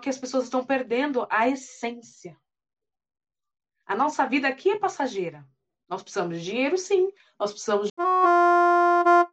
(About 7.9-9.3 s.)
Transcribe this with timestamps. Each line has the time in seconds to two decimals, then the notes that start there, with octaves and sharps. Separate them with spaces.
7.99 F4
8.03 F#4
8.24 F4
9.05 F4